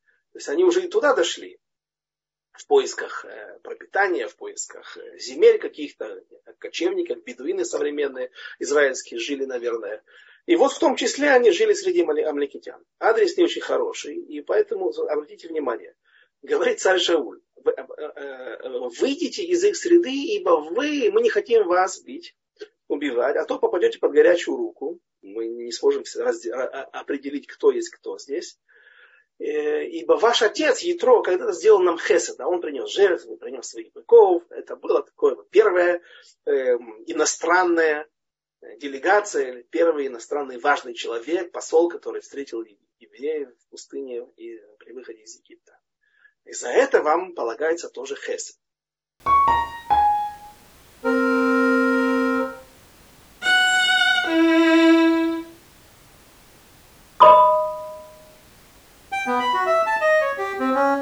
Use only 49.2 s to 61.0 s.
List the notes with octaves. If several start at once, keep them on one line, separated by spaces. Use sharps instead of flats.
C#6
A#5
G#5
C4 A#4
F#5
E4
D#5 B5 D#6
G5
B3
B5
F#4
E5
A5
D#5
C#5
G4
C4
C#4